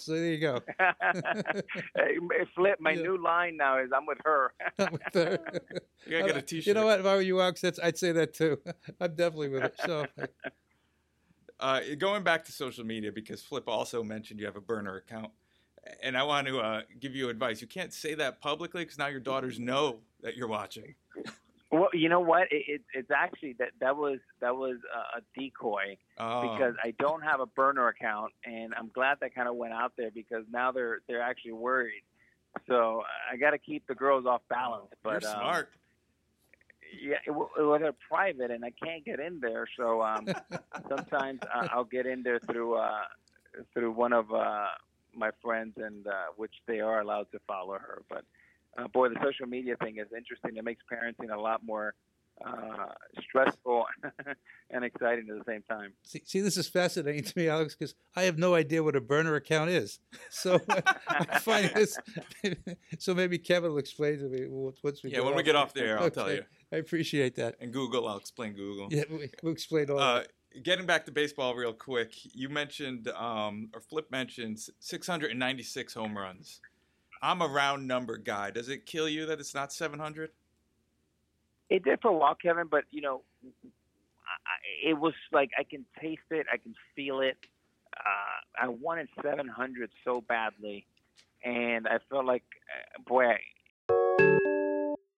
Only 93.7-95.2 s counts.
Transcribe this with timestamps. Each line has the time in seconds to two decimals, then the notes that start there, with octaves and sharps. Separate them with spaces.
93.89 F#4 A#4 C#5
94.19 D3 F#3 G4 A4 G#6 E7
94.45 D4